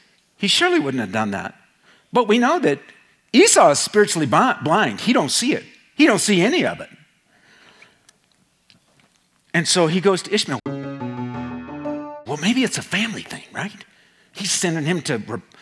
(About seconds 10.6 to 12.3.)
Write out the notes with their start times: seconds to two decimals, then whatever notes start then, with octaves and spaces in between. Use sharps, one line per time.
10.66 C#3
10.83 C#4
11.00 B2
11.17 B2
11.34 E2
11.51 E2
11.68 D3
11.85 D4